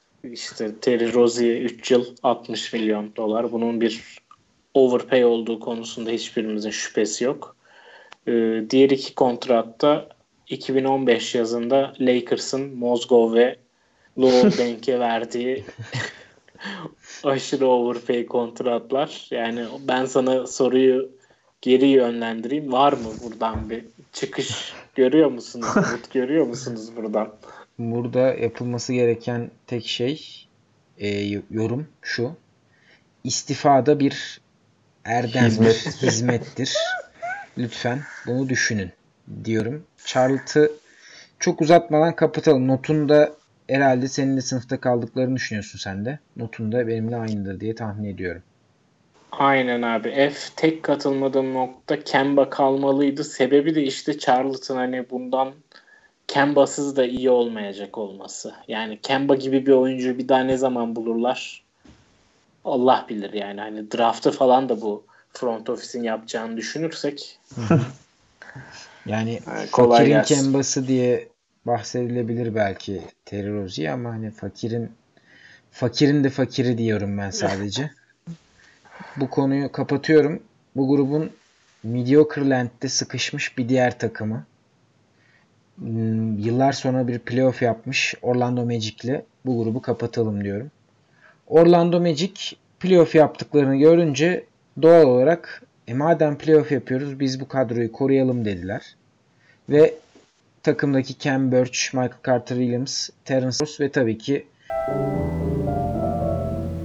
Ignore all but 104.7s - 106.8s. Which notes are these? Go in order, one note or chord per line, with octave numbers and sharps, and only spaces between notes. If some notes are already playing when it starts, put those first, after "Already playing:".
Already playing: E5 G5
C#3 G3 D4
E2
C#3 G3 D4
F1 D5 F5
F2 E3 A#3 E5
D5 F5
F1 C#5 E5
F2 E3 A#3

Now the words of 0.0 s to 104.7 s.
işte Terry Rozier 3 yıl 60 milyon dolar. Bunun bir overpay olduğu konusunda hiçbirimizin şüphesi yok. Ee, diğer iki kontratta 2015 yazında Lakers'ın Mozgov ve Lowell Bank'e verdiği aşırı overpay kontratlar. Yani ben sana soruyu geri yönlendireyim. Var mı buradan bir çıkış görüyor musunuz? Umut görüyor musunuz buradan? Burada yapılması gereken tek şey e, yorum şu. İstifada bir erdemdir, Hizmet. hizmettir. Lütfen bunu düşünün diyorum. Charlotte'ı çok uzatmadan kapatalım. Notunu da herhalde senin de sınıfta kaldıklarını düşünüyorsun sen de. Notun da benimle aynıdır diye tahmin ediyorum. Aynen abi. F tek katılmadığım nokta Kemba kalmalıydı. Sebebi de işte Charlton hani bundan Kemba'sız da iyi olmayacak olması. Yani Kemba gibi bir oyuncu bir daha ne zaman bulurlar? Allah bilir yani. Hani draftı falan da bu front office'in yapacağını düşünürsek. yani yani kolay fakirin gelsin. Kemba'sı diye bahsedilebilir belki Terry Rozier ama hani fakirin fakirin de fakiri diyorum ben sadece. Bu konuyu kapatıyorum. Bu grubun Mediocre Land'de sıkışmış bir diğer takımı. Hmm, Yıllar sonra bir playoff yapmış Orlando Magic'le bu grubu kapatalım diyorum. Orlando Magic playoff yaptıklarını görünce doğal olarak e madem playoff yapıyoruz biz bu kadroyu koruyalım dediler. Ve takımdaki Cam Birch, Michael Carter Williams, Terence Ross ve tabii ki